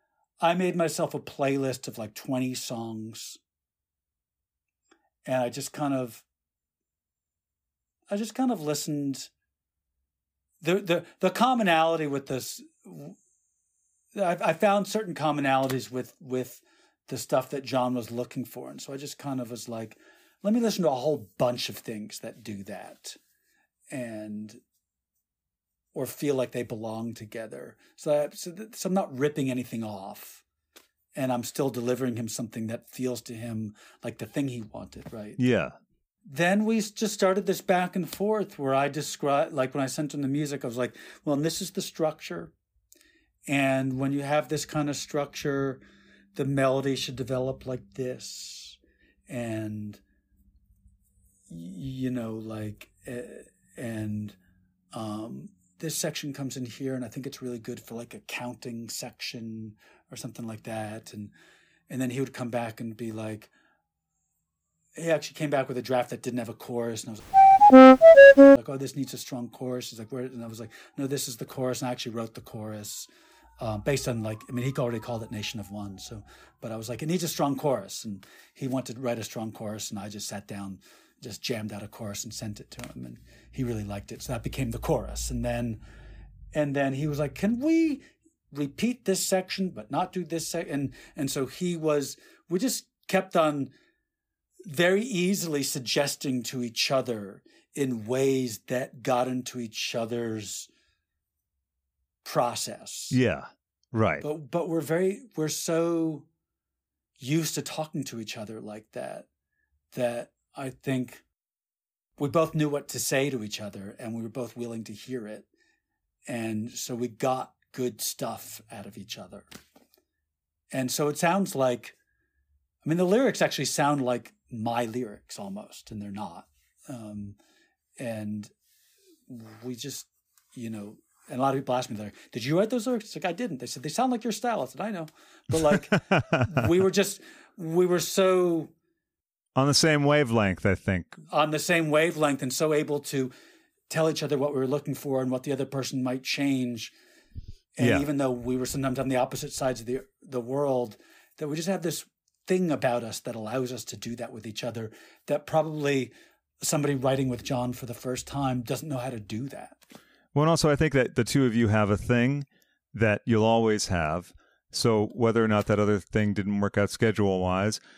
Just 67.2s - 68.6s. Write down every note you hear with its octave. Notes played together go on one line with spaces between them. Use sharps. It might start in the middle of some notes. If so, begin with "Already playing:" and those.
G5
G#5
C4
E5
C#5
C#4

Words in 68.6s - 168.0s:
like, "Oh, this needs a strong chorus." He's like, "Where?" And I was like, "No, this is the chorus." And I actually wrote the chorus um, based on like, I mean, he already called it "Nation of One," so, but I was like, "It needs a strong chorus," and he wanted to write a strong chorus, and I just sat down, just jammed out a chorus and sent it to him, and he really liked it, so that became the chorus, and then, and then he was like, "Can we?" repeat this section but not do this section? and and so he was we just kept on very easily suggesting to each other in ways that got into each other's process. yeah right But but we're very we're so used to talking to each other like that that I think we both knew what to say to each other and we were both willing to hear it. And so we got good stuff out of each other. And so it sounds like I mean the lyrics actually sound like my lyrics almost and they're not. Um and we just you know and a lot of people ask me, like, did you write those lyrics? It's like, I didn't. They said, they sound like your style. I said, I know. But like, we were just, we were so on the same wavelength i think on the same wavelength and so able to tell each other what we were looking for and what the other person might change. And Yeah. even though we were sometimes on the opposite sides of the the world, that we just have this thing about us that allows us to do that with each other. That probably somebody writing with John for the first time doesn't know how to do that. Well, and also, I think that the two of you have a thing that you'll always have. So whether or not that other thing didn't work out schedule wise,